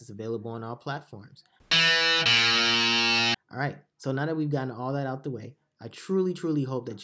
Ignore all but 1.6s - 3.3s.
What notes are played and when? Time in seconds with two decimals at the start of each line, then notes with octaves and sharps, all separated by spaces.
1.72 E3
2.26 A#2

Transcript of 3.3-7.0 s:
All right. So now that we've gotten all that out the way, I truly, truly hope that